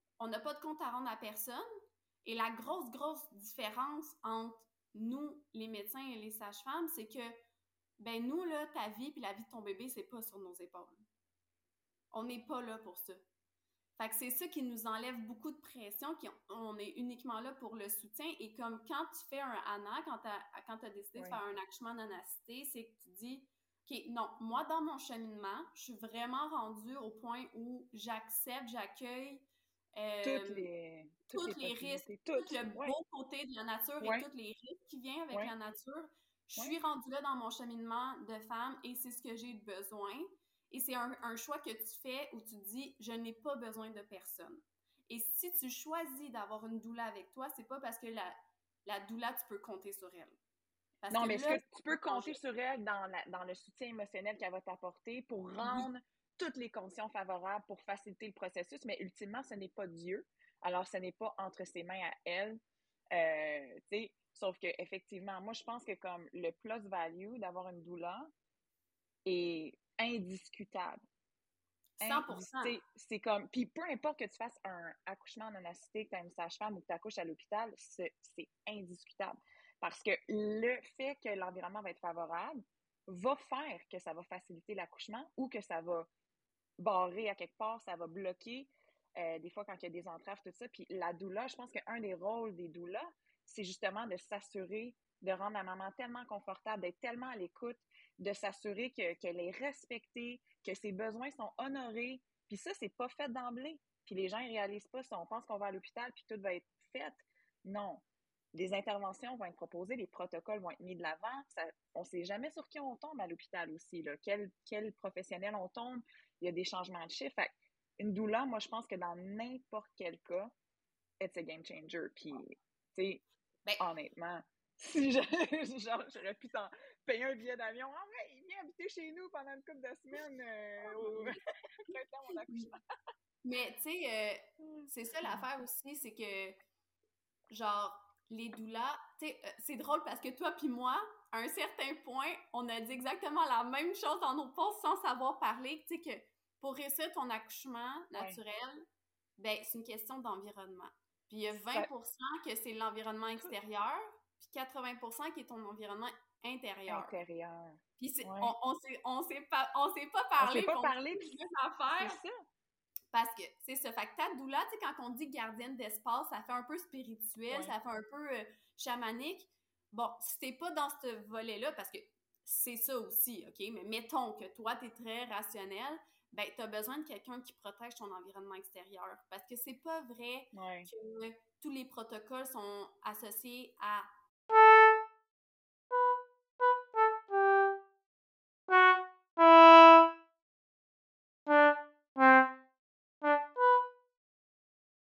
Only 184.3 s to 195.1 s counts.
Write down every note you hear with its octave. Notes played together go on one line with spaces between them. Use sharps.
A4
B4
B4
A4
G4
F#4
E4
D4
C4
D4
B4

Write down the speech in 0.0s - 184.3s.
on n'a pas de compte à rendre à personne. Et la grosse, grosse différence entre nous, les médecins et les sages-femmes, c'est que, ben, nous, là, ta vie puis la vie de ton bébé, c'est pas sur nos épaules. On n'est pas là pour ça. Fait que c'est ça qui nous enlève beaucoup de pression, qui, on est uniquement là pour le soutien. Et comme quand tu fais un ANA, quand tu as, décidé de faire un accouchement d'anacité, c'est que tu dis, OK, non, moi, dans mon cheminement, je suis vraiment rendue au point où j'accepte, j'accueille euh, toutes les, toutes les risques, tout le beau côté de la nature et tous les risques qui viennent avec la nature. Je suis rendue là dans mon cheminement de femme et c'est ce que j'ai besoin. Et c'est un, choix que tu fais où tu dis je n'ai pas besoin de personne. Et si tu choisis d'avoir une doula avec toi, c'est pas parce que la, la doula, tu peux compter sur elle. non, mais que tu peux compter sur elle dans, la, dans le soutien émotionnel qu'elle va t'apporter pour rendre toutes les conditions favorables pour faciliter le processus, mais ultimement, ce n'est pas Dieu. Alors, ce n'est pas entre ses mains à elle. Euh, sauf que effectivement, moi, je pense que comme le plus value d'avoir une doula est indiscutable. 100%. C'est comme, puis peu importe que tu fasses un accouchement en anacité, que tu as une sage-femme ou que tu accouches à l'hôpital, c'est indiscutable. Parce que le fait que l'environnement va être favorable va faire que ça va faciliter l'accouchement ou que ça va barrer à quelque part, ça va bloquer. Euh, des fois, quand il y a des entraves, tout ça. Puis la doula, je pense qu'un des rôles des doulas, c'est justement de s'assurer de rendre la maman tellement confortable, d'être tellement à l'écoute, de s'assurer qu'elle est respectée, que ses besoins sont honorés. Puis ça, c'est pas fait d'emblée. Puis les gens ne réalisent pas ça. On pense qu'on va à l'hôpital puis tout va être fait. Non. Des interventions vont être proposées, les protocoles vont être mis de l'avant. On ne sait jamais sur qui on tombe à l'hôpital aussi. Là. Quel, quel professionnel on tombe. Il y a des changements de chiffres. une douleur, moi, je pense que dans n'importe quel cas, it's a game changer. Puis, tu sais, ben, honnêtement, si j'aurais pu t'en payer un billet d'avion, ah ouais, viens habiter chez nous pendant une couple de semaines euh, au mon accouchement. Mais tu sais, euh, c'est ça l'affaire aussi, c'est que genre les doulas, tu sais, euh, c'est drôle parce que toi puis moi, à un certain point, on a dit exactement la même chose dans nos posts sans savoir parler, tu sais que pour réussir ton accouchement naturel, ben c'est une question d'environnement. Puis il y a 20% que c'est l'environnement extérieur, puis 80% qui est ton environnement intérieur. Intérieur. Puis on, on s'est on pas, on pas parlé. On s'est pas parlé, c'est ça. Parce que c'est ça. Fait que doula, tu sais, quand on dit gardienne d'espace, ça fait un peu spirituel, ça fait un peu euh, chamanique. Bon, si t'es pas dans ce volet-là, parce que c'est ça aussi, OK? Mais mettons que toi, tu es très rationnel, ben, tu as besoin de quelqu'un qui protège ton environnement extérieur. Parce que c'est pas vrai que tous les protocoles sont associés à